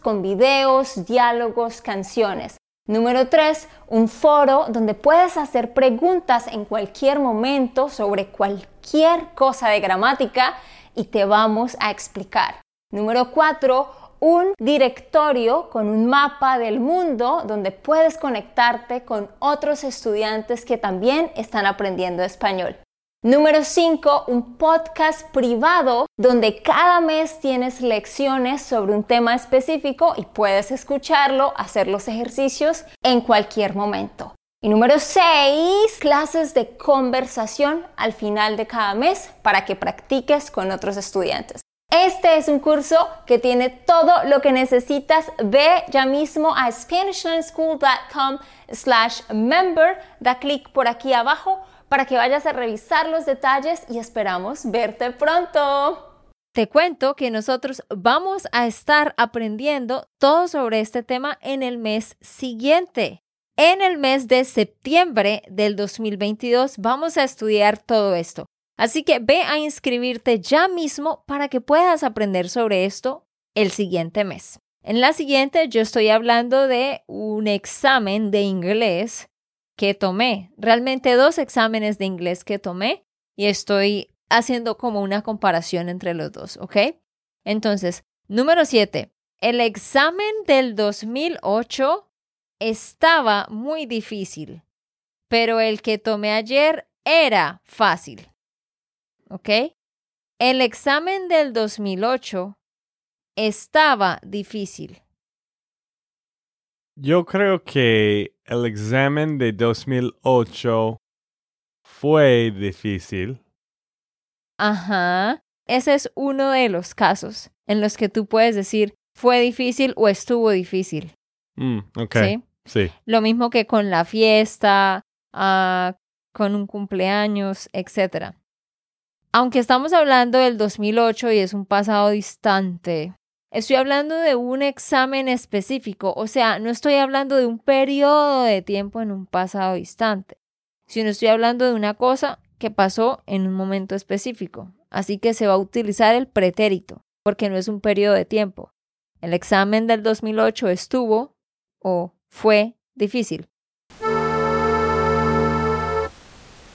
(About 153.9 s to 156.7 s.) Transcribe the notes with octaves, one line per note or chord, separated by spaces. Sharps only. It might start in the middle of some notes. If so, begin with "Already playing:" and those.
D#2 A4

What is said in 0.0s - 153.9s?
con videos, diálogos, canciones. Número 3, un foro donde puedes hacer preguntas en cualquier momento sobre cualquier cosa de gramática y te vamos a explicar. Número 4, un directorio con un mapa del mundo donde puedes conectarte con otros estudiantes que también están aprendiendo español. Número 5, un podcast privado donde cada mes tienes lecciones sobre un tema específico y puedes escucharlo, hacer los ejercicios en cualquier momento. Y número 6, clases de conversación al final de cada mes para que practiques con otros estudiantes. Este es un curso que tiene todo lo que necesitas. Ve ya mismo a SpanishLearnSchool.com slash member. Da clic por aquí abajo para que vayas a revisar los detalles y esperamos verte pronto. Te cuento que nosotros vamos a estar aprendiendo todo sobre este tema en el mes siguiente. En el mes de septiembre del 2022 vamos a estudiar todo esto. Así que ve a inscribirte ya mismo para que puedas aprender sobre esto el siguiente mes. En la siguiente yo estoy hablando de un examen de inglés que tomé, realmente dos exámenes de inglés que tomé y estoy haciendo como una comparación entre los dos, ¿ok? Entonces, número siete, el examen del 2008 estaba muy difícil, pero el que tomé ayer era fácil, ¿ok? El examen del 2008 estaba difícil. Yo creo que el examen de 2008 fue difícil. Ajá. Ese es uno de los casos en los que tú puedes decir fue difícil o estuvo difícil. Mm, ok. ¿Sí? Lo mismo que con la fiesta, uh, con un cumpleaños, etc. Aunque estamos hablando del 2008 y es un pasado distante, Estoy hablando de un examen específico, o sea, no estoy hablando de un periodo de tiempo en un pasado distante, sino estoy hablando de una cosa que pasó en un momento específico. Así que se va a utilizar el pretérito, porque no es un periodo de tiempo. El examen del 2008 estuvo o fue difícil.